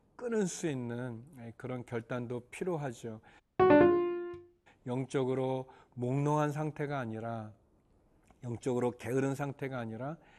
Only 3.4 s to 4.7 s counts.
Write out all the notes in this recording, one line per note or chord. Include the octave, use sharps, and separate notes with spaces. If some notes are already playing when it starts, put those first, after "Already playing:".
F#4
D4
F4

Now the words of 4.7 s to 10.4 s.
영적으로 몽롱한 상태가 아니라 영적으로 게으른 상태가 아니라